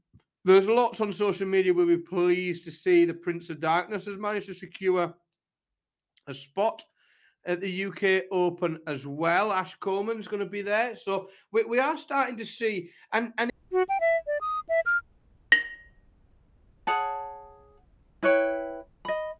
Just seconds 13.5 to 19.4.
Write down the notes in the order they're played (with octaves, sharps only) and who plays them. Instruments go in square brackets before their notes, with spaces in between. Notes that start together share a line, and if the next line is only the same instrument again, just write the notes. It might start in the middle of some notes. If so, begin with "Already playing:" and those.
[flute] F#4
G5
E5
D5
D#6
E5
F6
[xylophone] A#6
[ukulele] G#4 C#5 F#5 A5
E4 B4 C#5 G5
D#5 B5